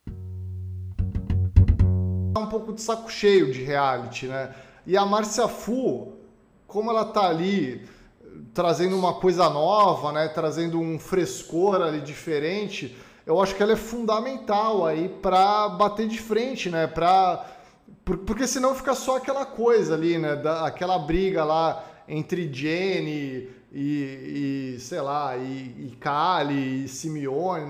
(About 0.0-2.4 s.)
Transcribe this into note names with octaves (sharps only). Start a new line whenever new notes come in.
F#2
F#2
F#2
F#2
F#2
E2
F#2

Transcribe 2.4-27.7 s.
um pouco de saco cheio de reality, né? E a Márcia Fu, como ela está ali trazendo uma coisa nova, né, trazendo um frescor ali diferente, eu acho que ela é fundamental aí para bater de frente, né, para porque senão fica só aquela coisa ali, né? Da, aquela briga lá entre Jenny e, e sei lá, e, e Kali e Simeone,